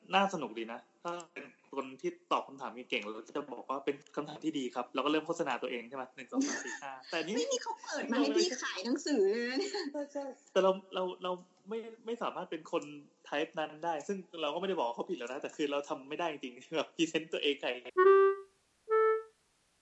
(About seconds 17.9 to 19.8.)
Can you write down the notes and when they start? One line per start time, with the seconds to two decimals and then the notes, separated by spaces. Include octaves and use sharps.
17.98 F#4
18.05 G4
18.90 A4